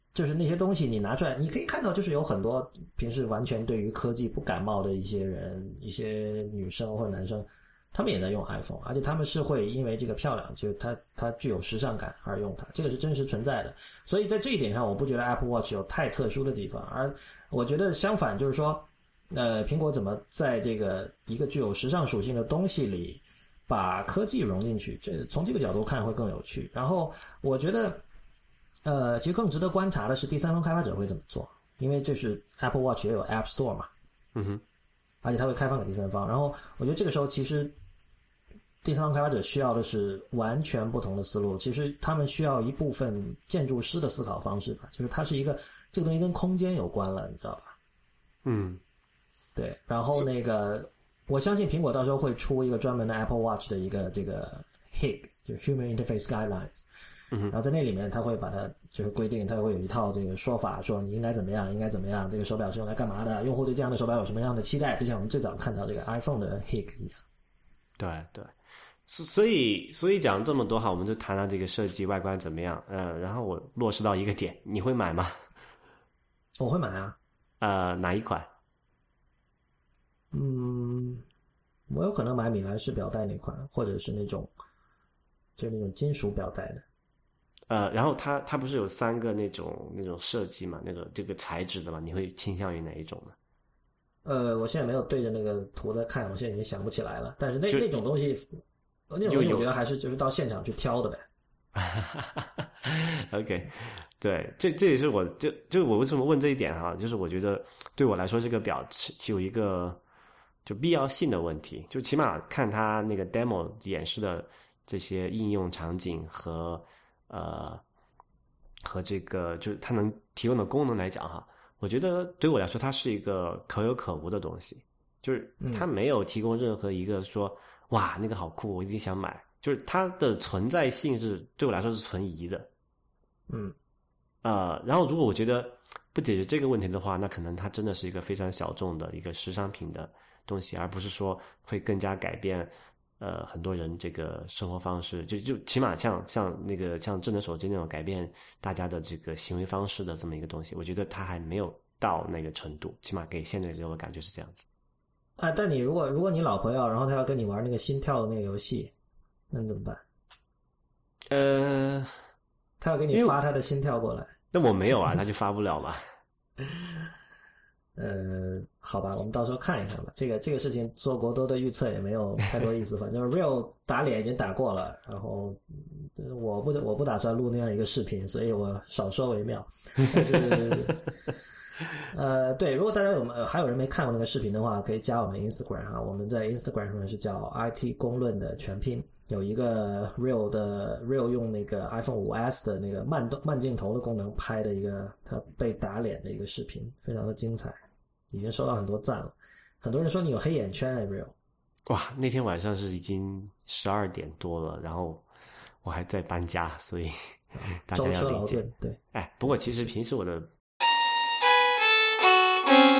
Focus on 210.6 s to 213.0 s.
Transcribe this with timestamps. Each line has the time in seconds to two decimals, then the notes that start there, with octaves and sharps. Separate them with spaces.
210.81 A#5
211.41 B4 G#5
211.79 A4
212.20 F#4 A4
212.65 C4 C#4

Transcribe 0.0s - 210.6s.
就是那些东西你拿出来，你可以看到，就是有很多平时完全对于科技不感冒的一些人，一些女生或者男生，他们也在用 iPhone，而且他们是会因为这个漂亮，就它它具有时尚感而用它，这个是真实存在的。所以在这一点上，我不觉得 Apple Watch 有太特殊的地方，而 我觉得相反，就是说，呃，苹果怎么在这个一个具有时尚属性的东西里把科技融进去，这从这个角度看会更有趣。然后我觉得。呃，其实更值得观察的是第三方开发者会怎么做，因为这是 Apple Watch 也有 App Store 嘛，嗯哼，而且它会开放给第三方。然后我觉得这个时候其实第三方开发者需要的是完全不同的思路。其实他们需要一部分建筑师的思考方式吧，就是它是一个这个东西跟空间有关了，你知道吧？嗯，对。然后那个 我相信苹果到时候会出一个专门的 Apple Watch 的一个这个 HIG，就是 Human Interface Guidelines。然后在那里面，他会把它就是规定，他会有一套这个说法，说你应该怎么样，应该怎么样，这个手表是用来干嘛的？用户对这样的手表有什么样的期待？就像我们最早看到这个 iPhone 的 HIG 一样。对对，所所以所以讲这么多哈，我们就谈谈这个设计外观怎么样？呃，然后我落实到一个点，你会买吗？我会买啊。呃，哪一款？嗯，我有可能买米兰式表带那款，或者是那种就那种金属表带的。呃，然后它它不是有三个那种那种设计嘛？那个这个材质的嘛？你会倾向于哪一种呢？呃，我现在没有对着那个图在看，我现在已经想不起来了。但是那那种东西，那种东西我觉得还是就是到现场去挑的呗。OK，对，这这也是我就就我为什么问这一点哈，就是我觉得对我来说这个表其有一个 就必要性的问题，就起码看它那个 demo 演示的 这些应用场景和。呃，和这个就是它能提供的功能来讲哈，我觉得对我来说它是一个可有可无的东西，就是它没有提供任何一个说哇那个好酷，我一定想买，就是它的存在性是对我来说是存疑的。嗯，呃，然后如果我觉得不解决这个问题的话，那可能它真的是一个非常小众的一个时尚品的东西，而不是说会更加改变。呃，很多人这个生活方式，就就起码像像那个像智能手机那种改变大家的这个行为方式的这么一个东西，我觉得它还没有到那个程度，起码给现在给我的感觉是这样子。啊，但你如果如果你老婆要，然后她要跟你玩那个心跳的那个游戏，那你怎么办？呃，她要给你发她的心跳过来，那我没有啊，他就发不了嘛。呃，好吧，我们到时候看一看吧。这个这个事情做过多的预测也没有太多意思， 反正 real 打脸已经打过了。然后我不我不打算录那样一个视频，所以我少说为妙。但是 呃，对，如果大家有呃还有人没看过那个视频的话，可以加我们 Instagram 哈，我们在 Instagram 上面是叫 IT 公论的全拼，有一个 Real 的 Real 用那个 iPhone 五 S 的那个慢动慢镜头的功能拍的一个他被打脸的一个视频，非常的精彩，已经收到很多赞了。很多人说你有黑眼圈哎，Real。哇，那天晚上是已经十二点多了，然后我还在搬家，所以大家要理解。对，哎，不过其实平时我的